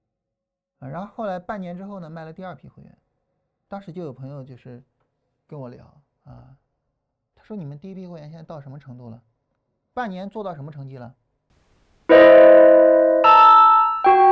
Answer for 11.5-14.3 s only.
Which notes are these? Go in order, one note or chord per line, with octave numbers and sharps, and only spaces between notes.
E4 B4 C5 D#5 E5
A5 A#5 E6
F#4 G5